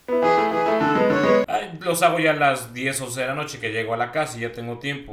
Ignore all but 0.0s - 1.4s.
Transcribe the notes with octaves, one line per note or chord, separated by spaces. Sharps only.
B3 E4
E3 G#4
A3 E4
E3 G#4
A3 E4
D3 A4
G#3 B3
D3 C#5
G#3 B3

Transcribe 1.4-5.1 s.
Ay, los hago ya a las 10 o 11 de la noche que llego a la casa y ya tengo tiempo.